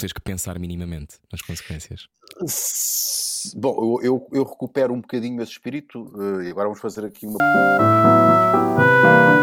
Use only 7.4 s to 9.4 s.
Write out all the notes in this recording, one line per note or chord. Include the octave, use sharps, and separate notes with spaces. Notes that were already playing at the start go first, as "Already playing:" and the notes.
Already playing: D3 F5
G3 C4
A2 E5
F#3 B3 E4
F#3
B3 E4 G4
C3 B4
E3 G3 A#3
D3